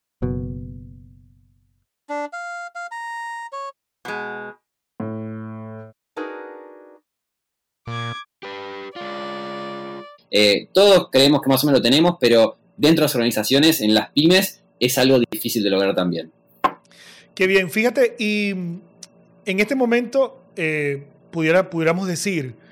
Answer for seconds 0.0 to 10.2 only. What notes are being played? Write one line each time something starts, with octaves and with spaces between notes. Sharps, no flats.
F#1 B2
D4
F5
F5
A#5
C#5
B2 G#3
A2
D4 D#4 F#4 G#4 A#4 B4
A#2 D6 G#6
G4 B4
G#3 F4 D5